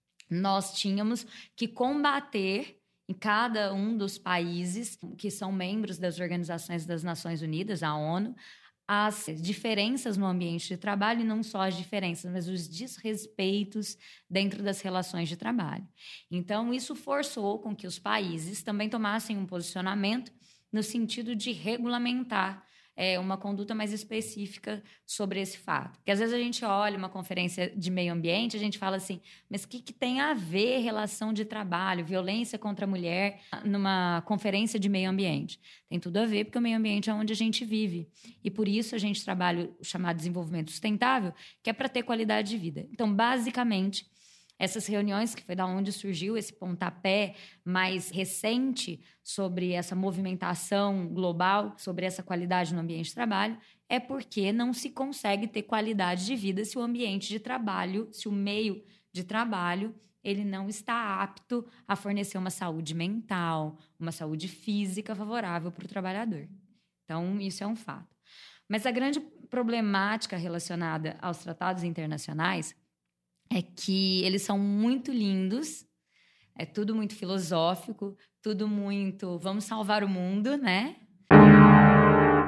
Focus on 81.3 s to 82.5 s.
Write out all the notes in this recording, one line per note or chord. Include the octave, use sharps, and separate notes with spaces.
D#2 D3 G#3